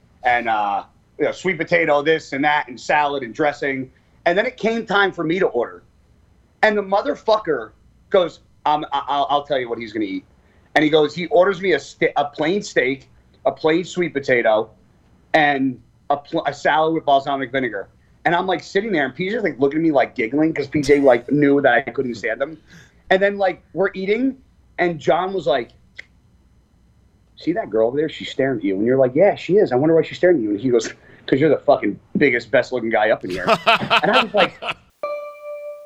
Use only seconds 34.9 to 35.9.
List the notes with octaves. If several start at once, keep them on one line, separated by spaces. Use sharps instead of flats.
D5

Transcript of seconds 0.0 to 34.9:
and uh, you know, sweet potato, this and that, and salad and dressing. And then it came time for me to order, and the motherfucker goes, um, I'll, "I'll tell you what he's gonna eat," and he goes, he orders me a sta- a plain steak, a plain sweet potato, and a, pl- a salad with balsamic vinegar. And I'm like sitting there, and PJ's like looking at me like giggling because PJ like knew that I couldn't stand him. And then like we're eating, and John was like, "See that girl over there? She's staring at you." And you're like, "Yeah, she is. I wonder why she's staring at you." And he goes, "Because you're the fucking biggest, best looking guy up in here." and I was like,